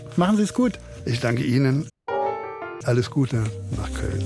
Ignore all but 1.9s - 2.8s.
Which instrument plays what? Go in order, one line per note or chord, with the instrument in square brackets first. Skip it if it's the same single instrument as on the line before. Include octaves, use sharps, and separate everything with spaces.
[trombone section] A#2 A3 C#4 G4 [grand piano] A#4
[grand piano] A4
G4
F4